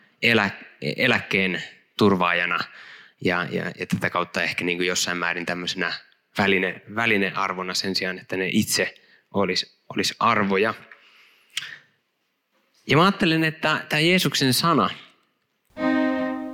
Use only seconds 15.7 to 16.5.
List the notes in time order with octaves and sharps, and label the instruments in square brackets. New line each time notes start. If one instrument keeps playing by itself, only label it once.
[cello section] C4 D#4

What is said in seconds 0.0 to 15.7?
elä, eläkkeen turvaajana ja, ja, ja tätä kautta ehkä niin kuin jossain määrin tämmöisenä väline, välinearvona sen sijaan, että ne itse olisi, olisi arvoja. Ja mä ajattelen, että tämä Jeesuksen sana